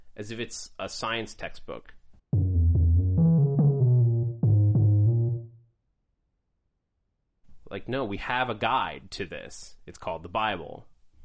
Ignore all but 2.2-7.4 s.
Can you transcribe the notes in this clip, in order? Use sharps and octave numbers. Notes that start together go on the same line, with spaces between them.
F#2
E2
E2
F#2
E3
C#3
C#3
B2
A#2
G#2
G#2
A#2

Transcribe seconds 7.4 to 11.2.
Like, no, we have a guide to this. It's called the Bible,